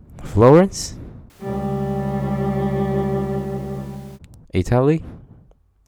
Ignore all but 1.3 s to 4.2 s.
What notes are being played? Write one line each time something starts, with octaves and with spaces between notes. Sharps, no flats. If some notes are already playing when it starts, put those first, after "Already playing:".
C#2 G3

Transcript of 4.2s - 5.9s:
Italy.